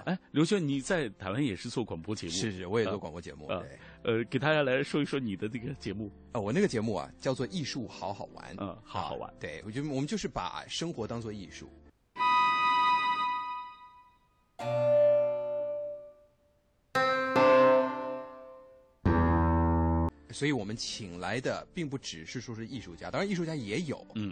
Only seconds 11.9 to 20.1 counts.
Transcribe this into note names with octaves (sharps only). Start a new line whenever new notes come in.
B5 D#6
B2 D4 F5
C4
C3 D4 C5
E2